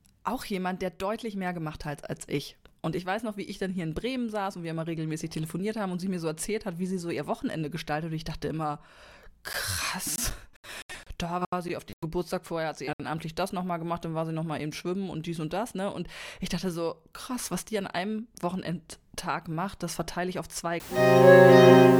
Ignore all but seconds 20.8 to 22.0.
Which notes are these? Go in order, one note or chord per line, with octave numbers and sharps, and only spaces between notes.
C3 F#3 C4 D#5
C#5
D#5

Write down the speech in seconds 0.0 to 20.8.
auch jemand, der deutlich mehr gemacht hat als ich. Und ich weiß noch, wie ich dann hier in Bremen saß und wir immer regelmäßig telefoniert haben und sie mir so erzählt hat, wie sie so ihr Wochenende gestaltet. Und ich dachte immer, krass da war sie auf dem Geburtstag vorher, hat sie ehrenamtlich das nochmal gemacht, dann war sie nochmal eben schwimmen und dies und das, ne? Und ich dachte so, krass, was die an einem Wochenendtag macht, das verteile ich auf zwei